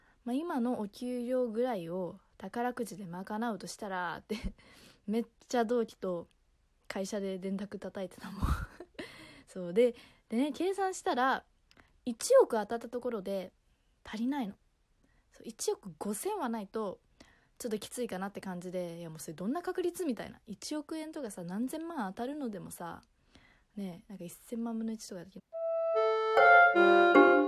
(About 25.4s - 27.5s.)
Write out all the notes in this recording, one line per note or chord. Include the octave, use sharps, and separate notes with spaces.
E5
A4
C5 C#5 F5 G5
G3 F4
D4 F4 G4 C5 F5